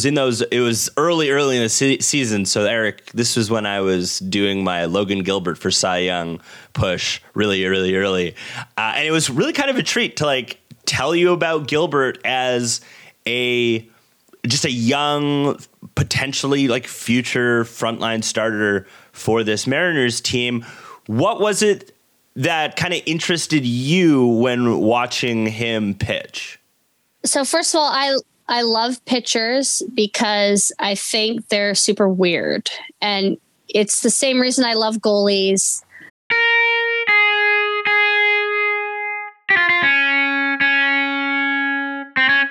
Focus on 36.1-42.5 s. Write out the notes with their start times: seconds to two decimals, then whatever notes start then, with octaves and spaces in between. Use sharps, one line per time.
36.31 A#4
37.09 G#4
37.87 G#4
39.50 G4
39.57 F4
39.69 F4
39.83 C#4
40.61 C#4
42.17 C4
42.29 C#4